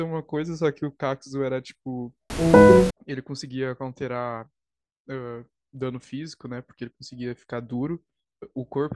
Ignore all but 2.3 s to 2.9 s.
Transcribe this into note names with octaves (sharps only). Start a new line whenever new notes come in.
E3
G#2 B4
F#3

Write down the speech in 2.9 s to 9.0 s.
Ele conseguia counterar ah, dano físico, né? Porque ele conseguia ficar duro, o corpo